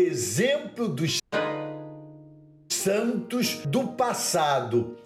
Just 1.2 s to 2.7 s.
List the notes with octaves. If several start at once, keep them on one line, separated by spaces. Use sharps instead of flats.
D3 D4 D#4 F4 G#4 B4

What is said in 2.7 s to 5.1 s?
santos do passado.